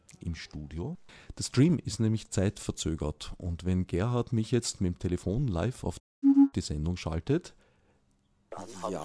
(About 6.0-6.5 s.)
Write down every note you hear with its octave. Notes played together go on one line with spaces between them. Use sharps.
C#4
C#4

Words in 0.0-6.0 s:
im Studio. Der Stream ist nämlich zeitverzögert und wenn Gerhard mich jetzt mit dem Telefon live auf